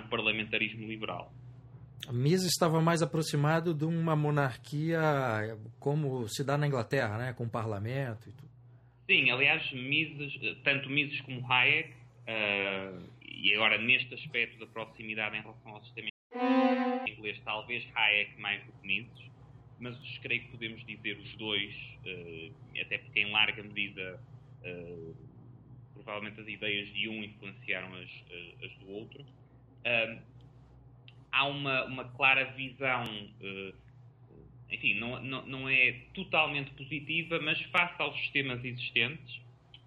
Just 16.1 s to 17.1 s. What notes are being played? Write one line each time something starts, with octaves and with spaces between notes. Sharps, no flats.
B3 C4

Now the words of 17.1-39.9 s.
inglês, talvez Hayek mais do que Mises, mas creio que podemos dizer os dois, uh, até porque em larga medida uh, provavelmente as ideias de um influenciaram as, as do outro. Uh, há uma, uma clara visão, uh, enfim, não, não, não é totalmente positiva, mas face aos sistemas existentes,